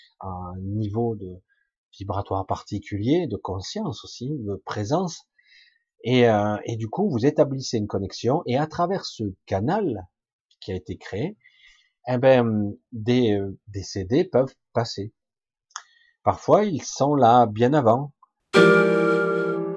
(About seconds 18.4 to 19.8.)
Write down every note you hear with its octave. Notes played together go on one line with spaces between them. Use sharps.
E3 F3 G#3 G4 A#4 D5